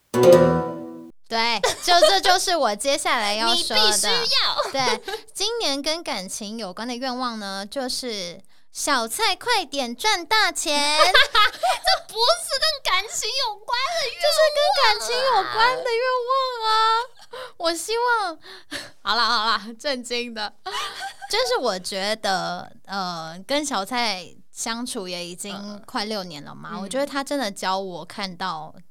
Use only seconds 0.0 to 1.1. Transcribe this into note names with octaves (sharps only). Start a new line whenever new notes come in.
B2
F3
E2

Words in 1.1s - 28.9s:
对，就这就是我接下来要 说的。你必须要。对，今年跟感情有关的愿望呢，就是。小蔡快点赚大钱！这不是跟感情有关的愿望，就是跟感情有关的愿望啊！我希望，好啦好啦，震惊的，就是我觉得，呃，跟小蔡。相处也已经快六年了嘛，我觉得他真的教我看到。